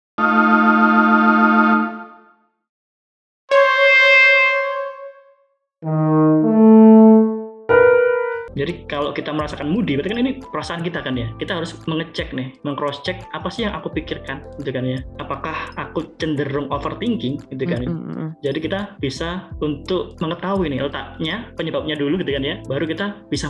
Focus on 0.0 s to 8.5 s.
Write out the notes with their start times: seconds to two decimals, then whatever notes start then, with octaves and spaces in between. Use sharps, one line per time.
0.18 A3 D#4 F4
3.51 C5 C#5
5.84 D#3
6.42 A3
7.69 A#4 B4 A#5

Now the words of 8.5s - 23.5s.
Jadi kalau kita merasakan moody berarti kan ini perasaan kita kan ya. Kita harus mengecek nih, mengcross check apa sih yang aku pikirkan gitu kan ya. Apakah aku cenderung overthinking gitu kan. Mm -hmm. Jadi kita bisa untuk mengetahui nih letaknya, penyebabnya dulu gitu kan ya, baru kita bisa